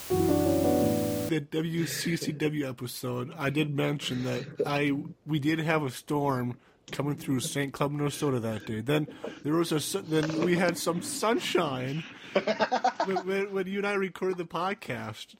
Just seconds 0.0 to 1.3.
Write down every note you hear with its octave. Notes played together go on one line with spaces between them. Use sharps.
F#2 E3 F#4
E4
D4 F#4
C#4 E4
B3 D4
A2 E3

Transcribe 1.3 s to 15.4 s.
the WCCW episode, I did mention that I we did have a storm coming through St. Cloud, Minnesota that day. Then there was a then we had some sunshine when, when, when you and I recorded the podcast.